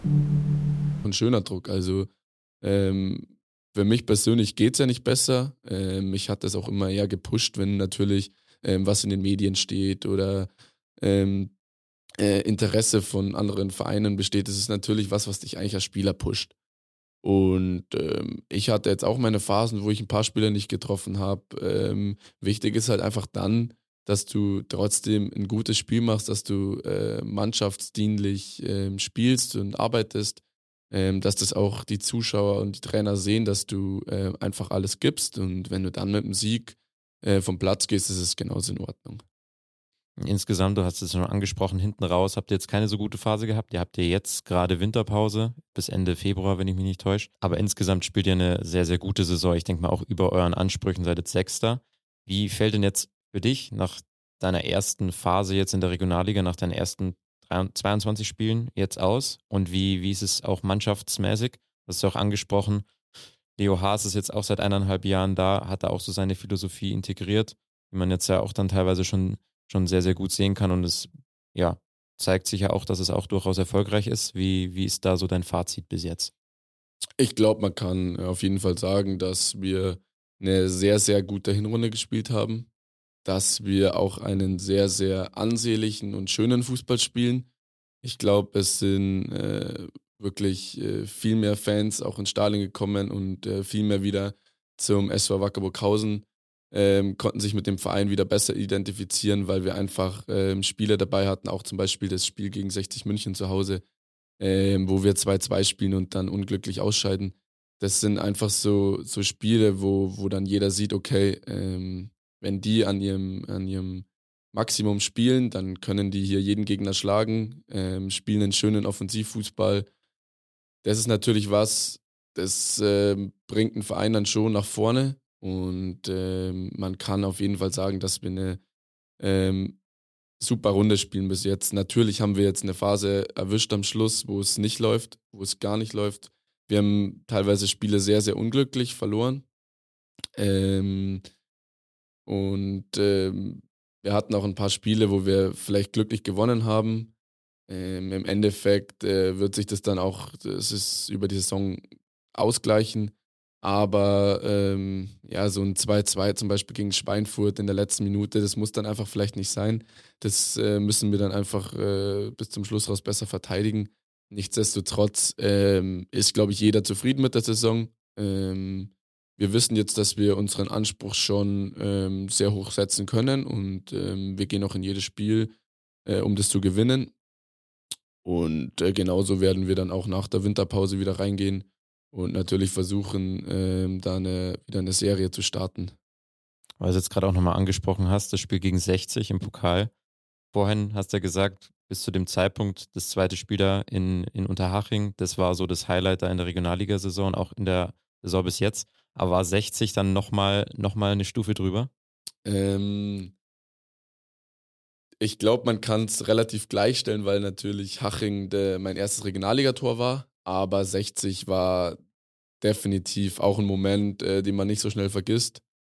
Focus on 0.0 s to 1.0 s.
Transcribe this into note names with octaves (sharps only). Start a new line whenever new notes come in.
D3 F#3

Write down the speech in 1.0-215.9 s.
ein schöner Druck. Also ähm, für mich persönlich geht's ja nicht besser. Ähm, mich hat das auch immer eher gepusht, wenn natürlich ähm, was in den Medien steht oder ähm, äh, Interesse von anderen Vereinen besteht. Das ist natürlich was, was dich eigentlich als Spieler pusht. Und ähm, ich hatte jetzt auch meine Phasen, wo ich ein paar Spieler nicht getroffen habe. Ähm, wichtig ist halt einfach dann, dass du trotzdem ein gutes Spiel machst, dass du äh, mannschaftsdienlich äh, spielst und arbeitest, äh, dass das auch die Zuschauer und die Trainer sehen, dass du äh, einfach alles gibst und wenn du dann mit dem Sieg äh, vom Platz gehst, ist es genauso in Ordnung. Insgesamt, du hast es schon angesprochen, hinten raus habt ihr jetzt keine so gute Phase gehabt. Ihr habt ihr jetzt gerade Winterpause bis Ende Februar, wenn ich mich nicht täusche. Aber insgesamt spielt ihr eine sehr, sehr gute Saison. Ich denke mal auch über euren Ansprüchen seid ihr Sechster. Wie fällt denn jetzt für dich nach deiner ersten Phase jetzt in der Regionalliga, nach deinen ersten 22 Spielen jetzt aus? Und wie, wie ist es auch mannschaftsmäßig? Das ist auch angesprochen. Leo Haas ist jetzt auch seit eineinhalb Jahren da, hat da auch so seine Philosophie integriert, wie man jetzt ja auch dann teilweise schon, schon sehr, sehr gut sehen kann. Und es, ja, zeigt sich ja auch, dass es auch durchaus erfolgreich ist. Wie, wie ist da so dein Fazit bis jetzt? Ich glaube, man kann auf jeden Fall sagen, dass wir eine sehr, sehr gute Hinrunde gespielt haben dass wir auch einen sehr, sehr ansehlichen und schönen Fußball spielen. Ich glaube, es sind äh, wirklich äh, viel mehr Fans auch ins Stadion gekommen und äh, viel mehr wieder zum SV Wackerburghausen, ähm, konnten sich mit dem Verein wieder besser identifizieren, weil wir einfach ähm, Spiele dabei hatten, auch zum Beispiel das Spiel gegen 60 München zu Hause, ähm, wo wir 2-2 spielen und dann unglücklich ausscheiden. Das sind einfach so, so Spiele, wo, wo dann jeder sieht, okay, ähm, wenn die an ihrem, an ihrem Maximum spielen, dann können die hier jeden Gegner schlagen, ähm, spielen einen schönen Offensivfußball. Das ist natürlich was, das äh, bringt einen Verein dann schon nach vorne und ähm, man kann auf jeden Fall sagen, dass wir eine ähm, super Runde spielen bis jetzt. Natürlich haben wir jetzt eine Phase erwischt am Schluss, wo es nicht läuft, wo es gar nicht läuft. Wir haben teilweise Spiele sehr, sehr unglücklich verloren. Ähm, und ähm, wir hatten auch ein paar Spiele, wo wir vielleicht glücklich gewonnen haben. Ähm, Im Endeffekt äh, wird sich das dann auch, das ist über die Saison ausgleichen. Aber ähm, ja, so ein 2-2 zum Beispiel gegen Schweinfurt in der letzten Minute, das muss dann einfach vielleicht nicht sein. Das äh, müssen wir dann einfach äh, bis zum Schluss raus besser verteidigen. Nichtsdestotrotz ähm, ist, glaube ich, jeder zufrieden mit der Saison. Ähm, wir wissen jetzt, dass wir unseren Anspruch schon ähm, sehr hoch setzen können und ähm, wir gehen auch in jedes Spiel, äh, um das zu gewinnen. Und äh, genauso werden wir dann auch nach der Winterpause wieder reingehen und natürlich versuchen, ähm, da eine, wieder eine Serie zu starten. Weil du jetzt gerade auch nochmal angesprochen hast, das Spiel gegen 60 im Pokal. Vorhin hast du ja gesagt, bis zu dem Zeitpunkt das zweite Spiel da in, in Unterhaching, das war so das Highlight da in der Regionalligasaison, auch in der Saison bis jetzt. Aber war 60 dann nochmal noch mal eine Stufe drüber? Ähm, ich glaube, man kann es relativ gleichstellen, weil natürlich Haching de, mein erstes Regionalligator war, aber 60 war definitiv auch ein Moment, äh, den man nicht so schnell vergisst.